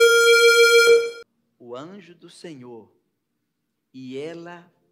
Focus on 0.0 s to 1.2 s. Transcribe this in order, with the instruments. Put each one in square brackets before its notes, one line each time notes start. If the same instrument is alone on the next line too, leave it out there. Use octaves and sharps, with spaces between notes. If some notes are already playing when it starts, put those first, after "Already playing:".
Already playing: [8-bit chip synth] A#4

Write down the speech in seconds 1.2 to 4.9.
O anjo do Senhor. E ela